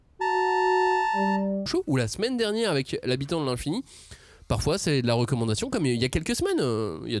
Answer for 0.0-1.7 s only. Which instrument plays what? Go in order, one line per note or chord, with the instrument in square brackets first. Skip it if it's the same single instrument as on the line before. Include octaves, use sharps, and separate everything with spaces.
[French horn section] F#4 [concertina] A5 A#5
[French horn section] G3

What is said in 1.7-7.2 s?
ou la semaine dernière avec L'habitant de l'infini. Parfois, c'est de la recommandation, comme il y a quelques semaines, euh, il y a